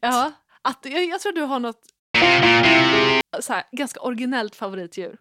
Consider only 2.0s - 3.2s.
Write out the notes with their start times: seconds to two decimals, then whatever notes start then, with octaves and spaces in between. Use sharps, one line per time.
2.15 A#2
2.22 C3 F4
2.43 A#2 F4
2.64 C3 E4
2.93 G#4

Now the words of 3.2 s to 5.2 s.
så här, ganska originellt favoritdjur.